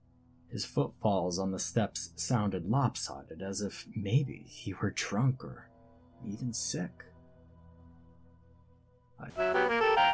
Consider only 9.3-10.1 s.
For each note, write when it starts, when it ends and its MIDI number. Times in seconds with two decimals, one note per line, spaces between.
9.38 9.51 54
9.38 9.51 76
9.54 9.65 54
9.54 9.65 59
9.54 9.65 67
9.69 9.80 58
9.81 9.94 67
9.81 9.94 69
9.81 9.94 70
9.96 10.10 77
9.96 10.10 79
9.96 10.10 82